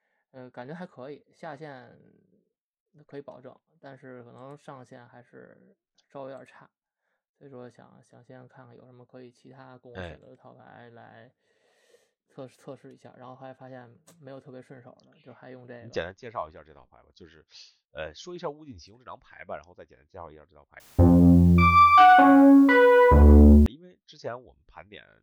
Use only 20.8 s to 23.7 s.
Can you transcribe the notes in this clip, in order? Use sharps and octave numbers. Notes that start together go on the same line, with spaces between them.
F2
D6
F#5
C#4
B4
D2